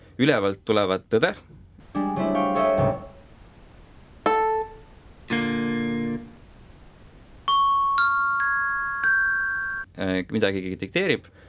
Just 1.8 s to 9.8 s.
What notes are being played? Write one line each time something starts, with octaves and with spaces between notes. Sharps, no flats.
G3 G#3 D4
F#3 G3 A3 C4 E4
F5 G5 C#6
A4 C#5 D#5 E5 G5
C#2 G#2 C3 F#3 B3
A4
A#2 D3 A#3
C#6
F6
G#6
G6